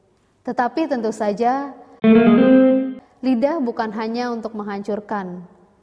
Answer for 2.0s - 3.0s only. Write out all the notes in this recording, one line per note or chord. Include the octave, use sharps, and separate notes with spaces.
A3
A#3
G#3
C4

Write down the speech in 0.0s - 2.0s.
Tetapi tentu saja